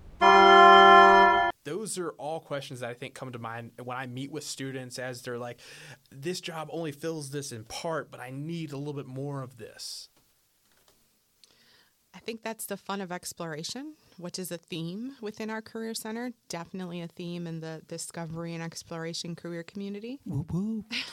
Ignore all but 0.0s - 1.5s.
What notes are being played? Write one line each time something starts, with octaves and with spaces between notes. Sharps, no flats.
G3 F4 C6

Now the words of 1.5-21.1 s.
Those are all questions that I think come to mind when I meet with students as they're like, this job only fills this in part, but I need a little bit more of this. I think that's the fun of exploration, which is a theme within our Career Center. Definitely a theme in the discovery and exploration career community.